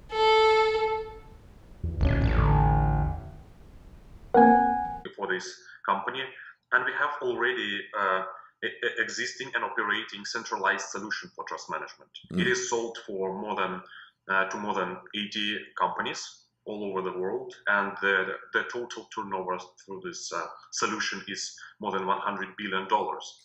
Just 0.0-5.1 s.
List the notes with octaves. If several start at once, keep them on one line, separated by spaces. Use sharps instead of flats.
A4
E2
D1 G#1 A#2 C#4
A1
E2 A2 D3
A#3 C4 A#4 F#5 G#5